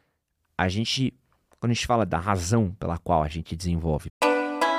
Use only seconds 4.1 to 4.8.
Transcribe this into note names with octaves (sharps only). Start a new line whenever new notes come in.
B3 D4
C#4 E4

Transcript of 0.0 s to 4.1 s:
A gente, quando a gente fala da razão pela qual a gente desenvolve